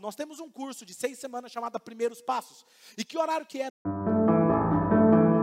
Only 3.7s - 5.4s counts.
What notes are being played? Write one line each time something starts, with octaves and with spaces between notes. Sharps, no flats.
G2
A3
E3
A1
G2
A3
E3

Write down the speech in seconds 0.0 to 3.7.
Nós temos um curso de seis semanas chamado Primeiros Passos. E que horário que é?